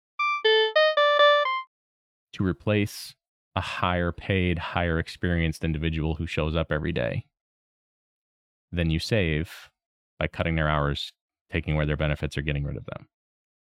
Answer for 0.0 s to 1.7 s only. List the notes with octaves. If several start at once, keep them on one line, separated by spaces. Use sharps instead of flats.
D6
A4
D#5
D5
D5
C6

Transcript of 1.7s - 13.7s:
to replace a higher paid, higher experienced individual who shows up every day than you save by cutting their hours, taking away their benefits, or getting rid of them.